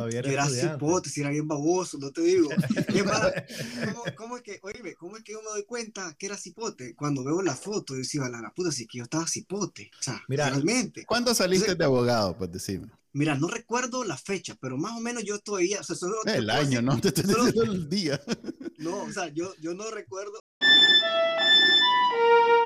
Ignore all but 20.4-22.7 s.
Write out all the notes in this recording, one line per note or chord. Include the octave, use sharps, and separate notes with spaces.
A6
E5
A6
B5
A#4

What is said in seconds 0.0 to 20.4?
Todavía era cipote, si era bien baboso, no te digo. ¿cómo, ¿cómo, es que, oíme, cómo es que yo me doy cuenta que era cipote? Cuando veo la foto, yo decía, la, la puta, sí que yo estaba cipote. O sea, Mira, realmente. ¿Cuándo saliste de abogado? Pues decime. Mira, no recuerdo la fecha, pero más o menos yo todavía. O sea, solo el año, ¿no? Te estoy diciendo el día. No, o sea, yo, yo no recuerdo.